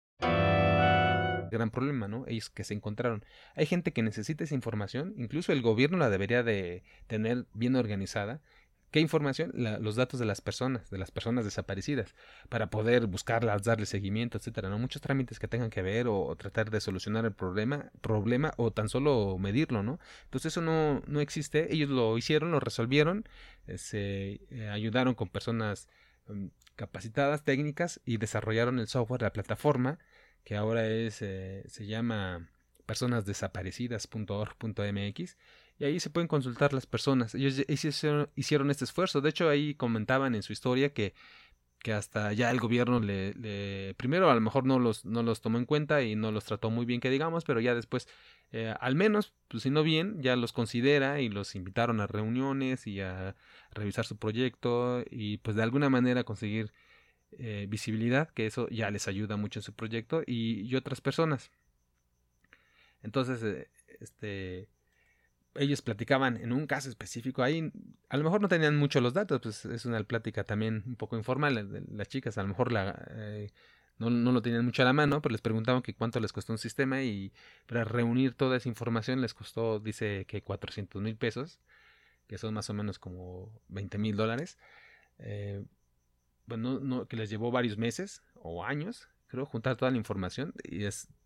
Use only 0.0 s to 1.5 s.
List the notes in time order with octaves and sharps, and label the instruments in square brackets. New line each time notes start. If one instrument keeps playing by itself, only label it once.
[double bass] E2 G2 [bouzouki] F3 F#3 B3 [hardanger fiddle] D5 E5
[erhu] F#5